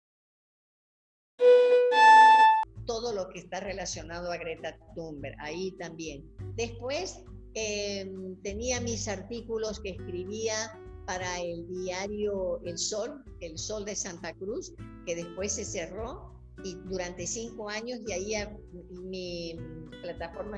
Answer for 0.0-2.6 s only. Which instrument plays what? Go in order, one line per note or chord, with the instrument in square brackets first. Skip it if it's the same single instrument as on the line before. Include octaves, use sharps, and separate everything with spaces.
[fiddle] B4
A5